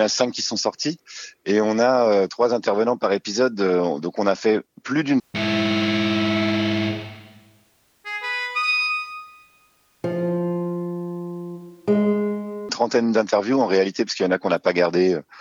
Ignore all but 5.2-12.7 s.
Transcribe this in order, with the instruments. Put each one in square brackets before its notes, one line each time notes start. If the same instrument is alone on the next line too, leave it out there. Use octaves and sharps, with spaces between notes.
[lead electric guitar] G#2 E4
[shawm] G#4
B4
D#6
[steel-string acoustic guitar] F3
G#3